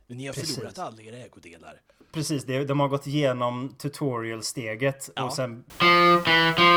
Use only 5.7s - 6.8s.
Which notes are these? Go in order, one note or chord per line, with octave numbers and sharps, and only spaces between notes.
F3
E3
F3